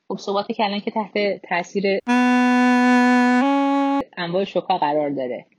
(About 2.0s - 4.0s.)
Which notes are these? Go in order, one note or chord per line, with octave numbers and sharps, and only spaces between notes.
B3
C#4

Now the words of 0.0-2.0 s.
خب ثبات کلام که تحت تاثیر